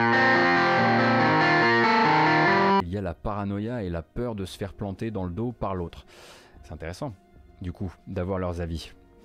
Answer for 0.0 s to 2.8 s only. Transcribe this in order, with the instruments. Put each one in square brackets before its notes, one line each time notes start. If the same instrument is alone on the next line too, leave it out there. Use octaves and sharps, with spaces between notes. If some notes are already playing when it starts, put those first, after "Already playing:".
Already playing: [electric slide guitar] A#2
C4
F3
G4
A#2
C4
D#3
F4
A#3
A4
D#3
F4
G3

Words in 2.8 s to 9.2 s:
Il y a la paranoïa et la peur de se faire planter dans le dos par l'autre. C'est intéressant, du coup, d'avoir leurs avis.